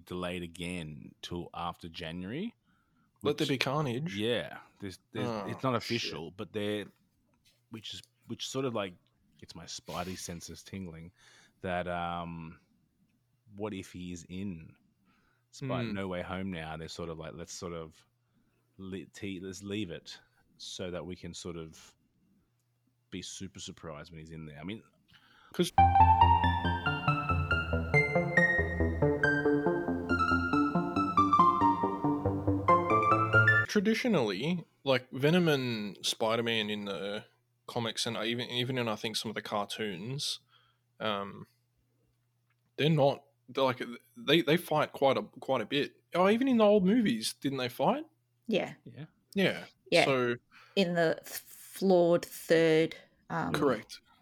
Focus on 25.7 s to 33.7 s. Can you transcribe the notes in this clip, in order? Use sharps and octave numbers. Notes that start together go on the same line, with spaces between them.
F2 G5
G5
F2 A5
F2 A#5
F2 A6
F2 G6
D3 F6
D3 E6
F2 E6
E2 F6
E2
D3 C7
F3
F3 A#6
E2
E2
D3
D3 G6
D3
F3
F2
F2 F6
E6
F2 F6
D3 E6
F3
G2 E6
G2 D6
D6
F3 C6
G2 A#5
G2
D3
G2
G2
F3 C6
A2 D6
D6
A2 E6
A2 F6
A6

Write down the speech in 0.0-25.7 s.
delayed again till after January. Let There Be Carnage. Yeah, there's, there's, Oh, it's not shit. official, but they're which is which sort of like it's my spidey senses tingling that um, what if he is in Spy Hmm. No Way Home now? They're sort of like let's sort of let's leave it so that we can sort of be super surprised when he's in there. I mean, Because